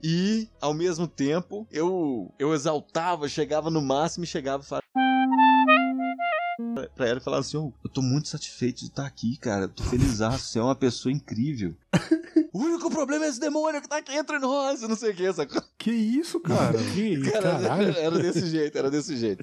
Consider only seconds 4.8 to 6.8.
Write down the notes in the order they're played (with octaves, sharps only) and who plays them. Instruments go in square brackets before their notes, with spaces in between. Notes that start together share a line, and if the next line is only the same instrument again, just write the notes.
[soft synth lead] C4 [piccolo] G5
[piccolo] A#5
A5
D#5
F5
F5
F5
D#5
F5
[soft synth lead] A#3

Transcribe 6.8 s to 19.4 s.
pra ela e falava assim: "Ô, eu tô muito satisfeito de estar aqui, cara. Eu tô feliz, você é uma pessoa incrível. o único problema é esse demônio que tá aqui entre nós, não sei o que, sacou? Que isso, cara? Que Cara, caralho. era desse jeito, era desse jeito.